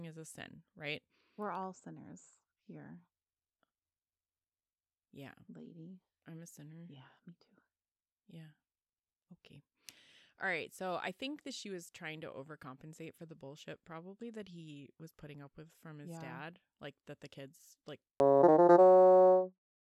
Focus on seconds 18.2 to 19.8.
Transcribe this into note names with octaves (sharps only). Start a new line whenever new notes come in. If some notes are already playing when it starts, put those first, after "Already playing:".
Already playing: C#3
F3
D#3
F3
F3
F#3